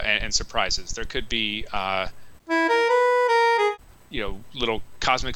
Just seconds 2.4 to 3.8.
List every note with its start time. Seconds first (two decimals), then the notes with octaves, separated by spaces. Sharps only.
2.49 E4
2.69 A#4
2.89 B4
3.28 A#4
3.58 G#4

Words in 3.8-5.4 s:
you know little cosmic